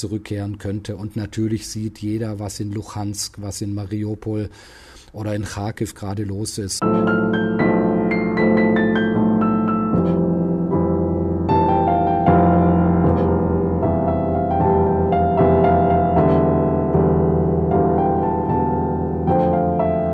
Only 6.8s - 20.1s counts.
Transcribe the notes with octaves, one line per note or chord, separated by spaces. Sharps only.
B1 A2 F3 A3 E6
F6
G6
B1 A2 F3 A3 B6
C7
B1 A2 F3 A3 B6
B6
A6
G6
B1 A2 F3 A3
E6
E6
F1 F2 E3 G3
F1 F2 E3 G3 B5
F1 F2 E3 G3 A5
G5
F5
G5
F1 F2 E3 G3 F5
F1 E2 C3 G3
F1 E2 C3 G3 E5
E5
F5
G5
F1 E2 C3 G3 A5
G5
F5
F1 E2 C3 G3 E5
F5
F5
E1 E2 D3 G3 E5
E1 E2 D3 G3
E1 E2 D3 G3 F5
G5
A5
E1 E2 D3 G3 A5
F2 D3 F3 A3 G5
F5
E5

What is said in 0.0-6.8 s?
zurückkehren könnte. Und natürlich sieht jeder, was in Luhansk, was in Mariupol oder in Kharkiv gerade los ist.